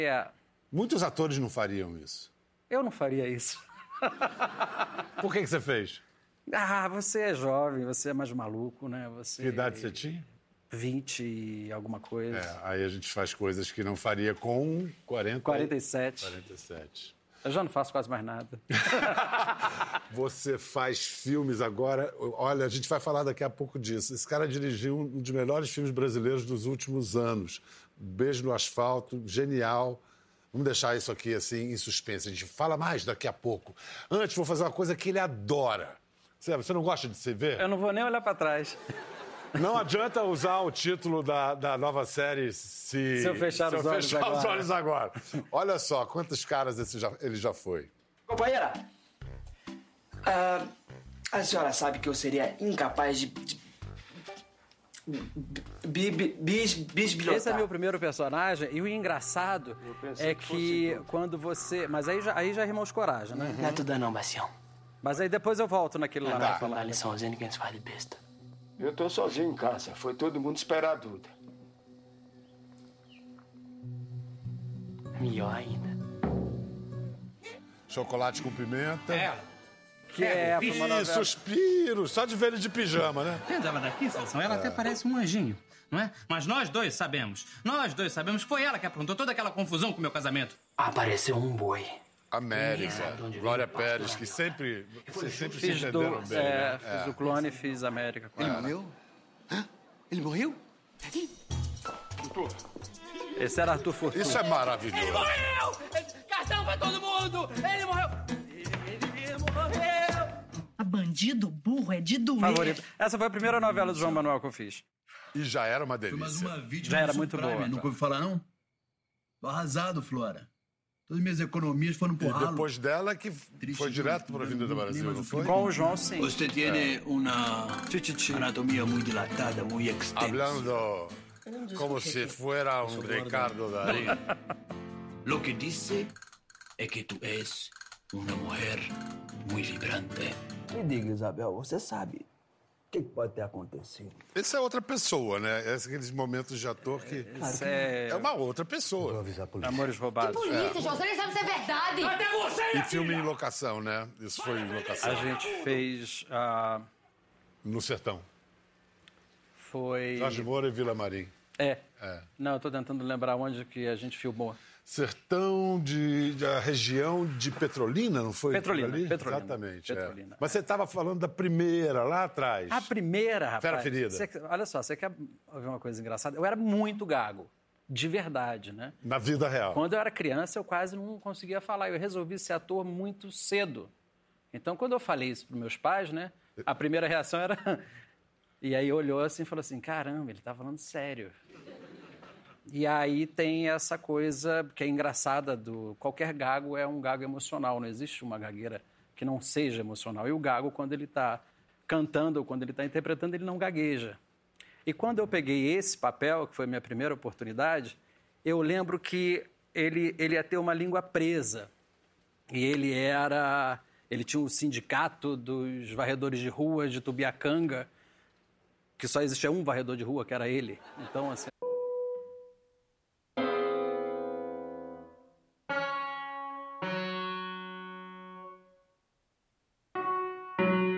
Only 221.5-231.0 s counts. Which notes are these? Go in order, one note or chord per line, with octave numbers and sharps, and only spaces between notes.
B4
E2 B3 C4 F5
C#4
F#3
F#4
F#3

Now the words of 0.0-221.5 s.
é? Muitos atores não fariam isso. Eu não faria isso. Por que, que você fez? Ah, você é jovem, você é mais maluco, né? Você... Que idade você tinha? 20 e alguma coisa. É, aí a gente faz coisas que não faria com 40... 47. 47. Eu já não faço quase mais nada. Você faz filmes agora. Olha, a gente vai falar daqui a pouco disso. Esse cara dirigiu um dos melhores filmes brasileiros dos últimos anos. Beijo no Asfalto, genial. Vamos deixar isso aqui assim em suspense. A gente fala mais daqui a pouco. Antes, vou fazer uma coisa que ele adora. Você não gosta de se ver? Eu não vou nem olhar para trás. Não adianta usar o título da, da nova série se, se eu fechar, se os, eu olhos fechar agora. os olhos agora. Olha só, quantos caras esse já, ele já foi. Companheira, ah, a senhora sabe que eu seria incapaz de. de bi, bi, bis, bisbilhotar. Esse é meu primeiro personagem e o engraçado é que, quando você. Mas aí já, aí já rimou os coragem, né? Não é tudo não, Bacião. Mas aí depois eu volto naquele lá Não pra falar. dar liçãozinha de quem se faz de besta. Eu tô sozinho em casa. Foi todo mundo esperar a Duda. Melhor ainda. Chocolate com pimenta. É. Que é, uma Ih, suspiro. Só de ver ele de pijama, né? Vendo ela daqui, Sansão, ela até parece um anjinho, não é? Mas nós dois sabemos, nós dois sabemos que foi ela que aprontou toda aquela confusão com o meu casamento. Apareceu um boi. América, Glória Pérez, pastor que sempre, vocês sempre se Fiz, entenderam do, bem, é, né? fiz o clone e fiz América com Ele ela. morreu? Hã? Ele morreu? Esse era Arthur Fortuna. Isso é maravilhoso. morreu! Cartão pra todo mundo! Ele morreu! Bandido burro é de doer. Favorito. Essa foi a primeira novela do João Manuel que eu fiz. E já era uma Foi mais delícia. uma vítima Já era muito Prime, boa, Nunca tá. ouviu falar, não? Tô arrasado, Flora. Todas minhas economias foram pro E ralo. depois dela que foi direto para a Avenida Brasil, não foi? Com o João, sim. Você tiene una Tititi. anatomía muy dilatada, muy extensa. Hablando como si fuera un Ricardo Darín. Lo que dice es que tú es una mujer muy vibrante. Me diga, Isabel, você sabe o que que pode ter acontecido? Esse é outra pessoa, né? Esses aqueles momentos de ator que é... é uma outra pessoa. Amores roubados. Polícia, João, você nem sabe se é verdade. E filme em locação, né? Isso foi em locação. A gente fez... ah, No sertão. foi... Jorge Moura e Vila Marim. É. É. Não, eu tô tentando lembrar onde que a gente filmou. Sertão de, da região de Petrolina, não foi? Petrolina, ali? Petrolina. Exatamente. é. Petrolina. Mas você estava falando da primeira, lá atrás. A primeira, rapaz. Fera ferida. você- olha só, você quer ouvir uma coisa engraçada? Eu era muito gago. De verdade, né? Na vida real. Quando eu era criança, eu quase não conseguia falar. Eu resolvi ser ator muito cedo. Então, quando eu falei isso para meus pais, né? A primeira reação era. E aí olhou assim e falou assim: caramba, ele tá falando sério. E aí tem essa coisa que é engraçada do qualquer gago é um gago emocional, não existe uma gagueira que não seja emocional. E o gago quando ele está cantando ou quando ele está interpretando, ele não gagueja. E quando eu peguei esse papel, que foi a minha primeira oportunidade, eu lembro que ele, ele ia ter uma língua presa. E ele era. Ele tinha um sindicato dos varredores de ruas de Tubiacanga, que só existia um varredor de rua, que era ele. Então, assim,